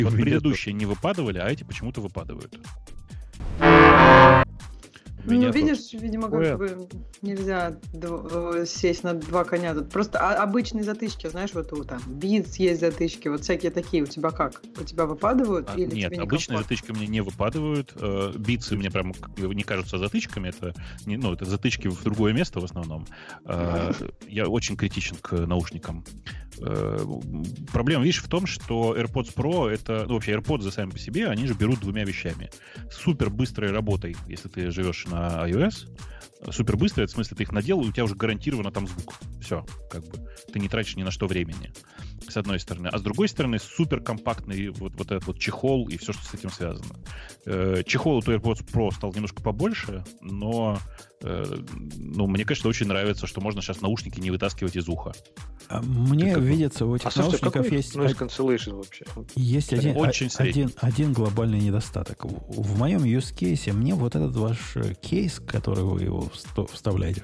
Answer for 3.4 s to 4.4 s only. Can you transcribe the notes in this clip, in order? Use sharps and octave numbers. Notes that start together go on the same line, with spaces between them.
E2 D3
F#2 C3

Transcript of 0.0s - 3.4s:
Вот предыдущие не выпадывали, а эти почему-то выпадывают.